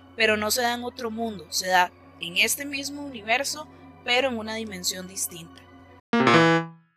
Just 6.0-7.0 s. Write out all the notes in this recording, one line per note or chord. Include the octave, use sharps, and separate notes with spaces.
A#3
C3
A#2
E3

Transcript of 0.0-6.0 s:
Pero no se da en otro mundo, se da en este mismo universo, pero en una dimensión distinta.